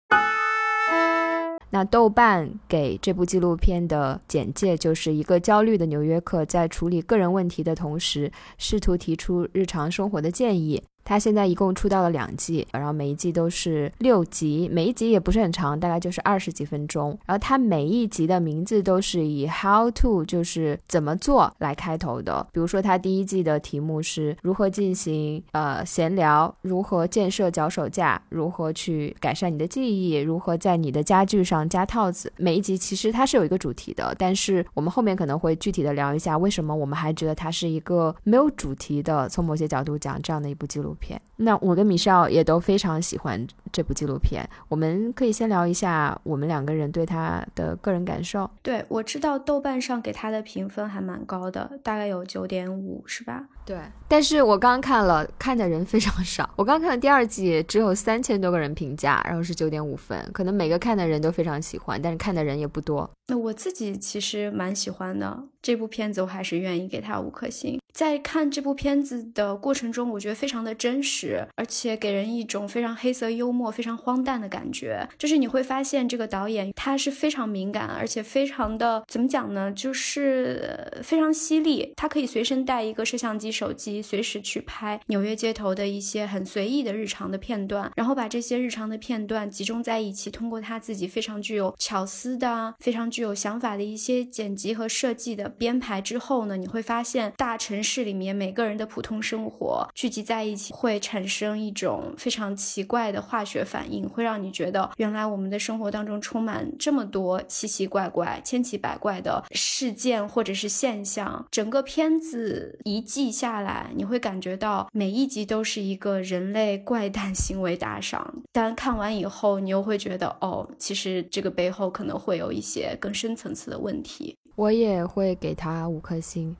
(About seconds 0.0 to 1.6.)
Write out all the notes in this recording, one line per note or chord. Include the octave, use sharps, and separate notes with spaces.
A4 G#5 D#6 F#6
E4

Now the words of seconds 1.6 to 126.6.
那豆瓣给这部纪录片的简介就是一个焦虑的纽约客，在处理个人问题的同时，试图提出日常生活的建议。他现在一共出到了两季，然后每一季都是六集，每一集也不是很长，大概就是二十几分钟。然后他每一集的名字都是以 How to 就是怎么做来开头的。比如说他第一季的题目是如何进行呃闲聊，如何建设脚手架，如何去改善你的记忆，如何在你的家具上加套子。每一集其实它是有一个主题的，但是我们后面可能会具体的聊一下为什么我们还觉得它是一个没有主题的，从某些角度讲这样的一部纪录。片，那我跟米少也都非常喜欢这部纪录片。我们可以先聊一下我们两个人对他的个人感受。对我知道豆瓣上给他的评分还蛮高的，大概有九点五，是吧？对。但是我刚看了，看的人非常少。我刚看了第二季，只有三千多个人评价，然后是九点五分。可能每个看的人都非常喜欢，但是看的人也不多。那我自己其实蛮喜欢的这部片子，我还是愿意给他五颗星。在看这部片子的过程中，我觉得非常的真实，而且给人一种非常黑色幽默、非常荒诞的感觉。就是你会发现，这个导演他是非常敏感，而且非常的怎么讲呢？就是非常犀利。他可以随身带一个摄像机、手机，随时去拍纽约街头的一些很随意的日常的片段，然后把这些日常的片段集中在一起，通过他自己非常具有巧思的、非常具有想法的一些剪辑和设计的编排之后呢，你会发现大城。市里面每个人的普通生活聚集在一起，会产生一种非常奇怪的化学反应，会让你觉得原来我们的生活当中充满这么多奇奇怪怪、千奇百怪的事件或者是现象。整个片子一季下来，你会感觉到每一集都是一个人类怪诞行为打赏。但看完以后，你又会觉得哦，其实这个背后可能会有一些更深层次的问题。我也会给他五颗星。